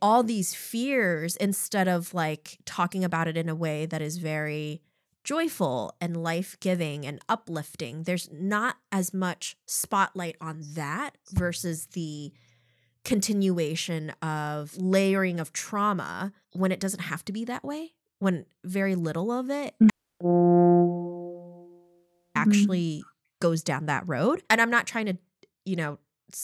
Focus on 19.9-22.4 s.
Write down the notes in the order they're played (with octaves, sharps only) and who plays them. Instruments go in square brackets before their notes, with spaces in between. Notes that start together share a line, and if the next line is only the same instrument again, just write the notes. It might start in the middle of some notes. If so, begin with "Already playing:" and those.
[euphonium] F3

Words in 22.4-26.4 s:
actually goes down that road. And I'm not trying to, you know,